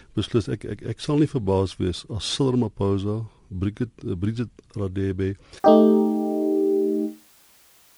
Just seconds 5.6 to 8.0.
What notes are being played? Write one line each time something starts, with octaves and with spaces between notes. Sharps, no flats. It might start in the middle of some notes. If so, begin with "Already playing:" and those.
A3 D#4 G4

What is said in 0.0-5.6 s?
Beslis ek ek ek sal nie verbaas wees as Silma Maposa, Bridget uh, Bridget Radebe